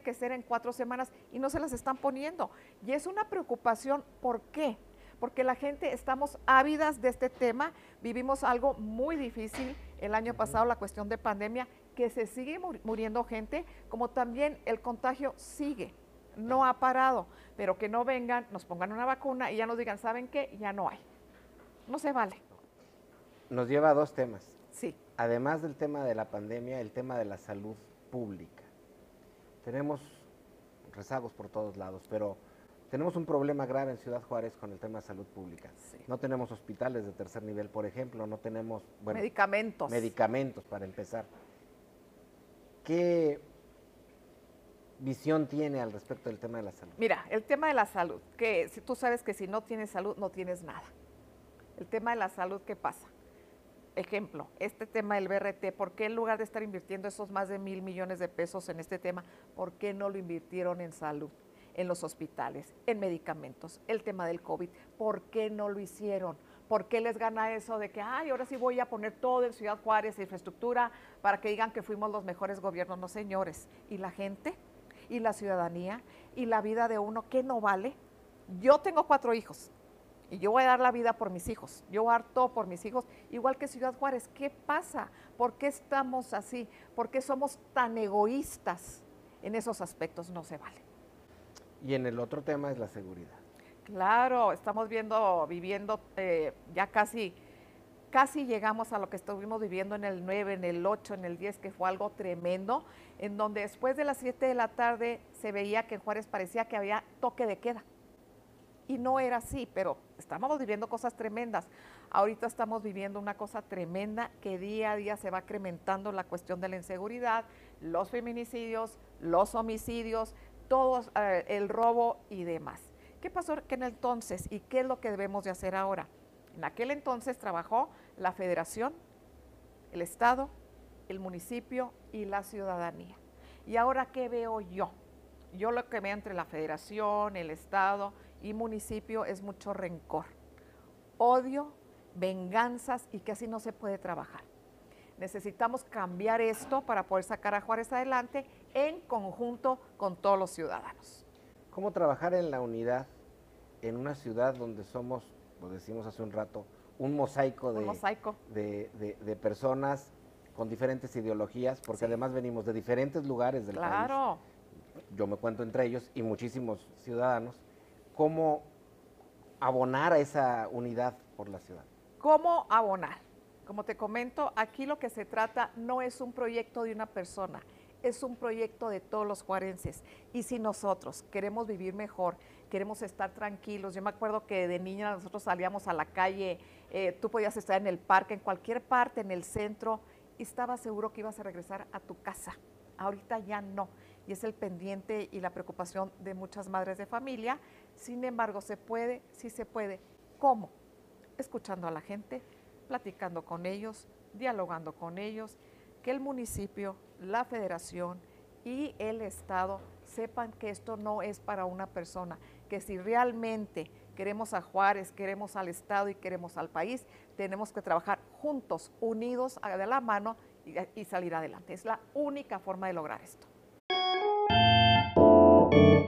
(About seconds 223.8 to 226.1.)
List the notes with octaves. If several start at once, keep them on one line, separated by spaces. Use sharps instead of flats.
F#4 C#6 G#6
G#4
F2 A2 F5 A5 G6
F2 F3 A3 B3 D4 E4
F#2 D3 D#3 A3 D5 C#6